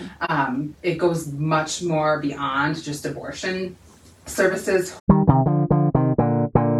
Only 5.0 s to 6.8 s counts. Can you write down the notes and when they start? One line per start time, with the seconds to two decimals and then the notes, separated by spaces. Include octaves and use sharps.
5.09 D#3 G3
5.27 C3 D#3
5.46 D3 F3
5.70 D3 F3
5.95 C3 D#3
6.18 A#2 D3
6.55 A#2 D3